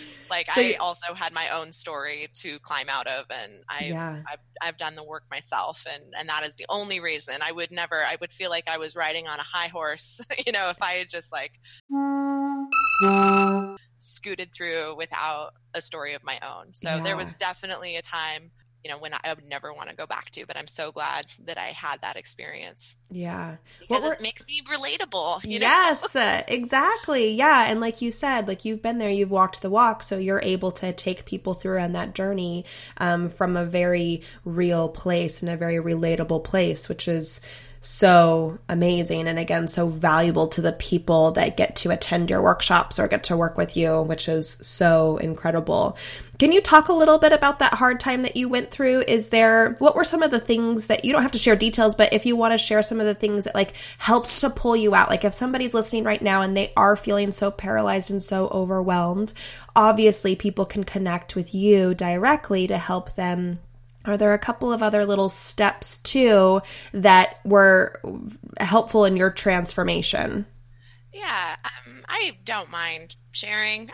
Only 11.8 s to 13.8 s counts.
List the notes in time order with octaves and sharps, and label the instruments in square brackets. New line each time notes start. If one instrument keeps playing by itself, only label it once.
[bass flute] C#4
[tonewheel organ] E6
[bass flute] G3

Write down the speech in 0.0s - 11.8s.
like so, i also had my own story to climb out of and I, yeah. I've, I've done the work myself and and that is the only reason i would never i would feel like i was riding on a high horse you know if i had just like